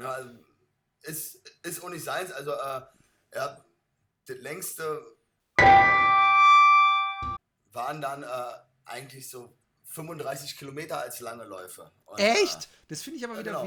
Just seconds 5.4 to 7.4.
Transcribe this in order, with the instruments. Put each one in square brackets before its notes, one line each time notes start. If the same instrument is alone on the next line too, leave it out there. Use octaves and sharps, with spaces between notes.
[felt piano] G5 B6 [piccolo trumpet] D6